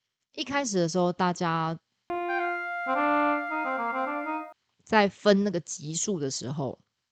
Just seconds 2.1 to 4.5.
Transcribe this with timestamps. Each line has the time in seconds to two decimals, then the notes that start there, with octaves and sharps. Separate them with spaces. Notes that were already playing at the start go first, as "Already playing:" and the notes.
Already playing: F4
2.29 G5
2.40 F5
2.88 C4
2.96 D4
3.51 D#4
3.65 C4
3.78 A#3
3.93 C4
4.07 D4
4.25 D#4